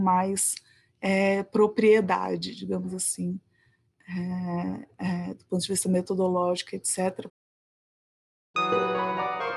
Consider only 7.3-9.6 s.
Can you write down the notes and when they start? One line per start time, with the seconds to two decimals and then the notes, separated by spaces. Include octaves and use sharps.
8.56 E3 F#3 D#6
8.72 G4 B4
8.95 C#5 B5
9.17 D5 F#5 A#5
9.40 A#4 C5 F5 C6 C#6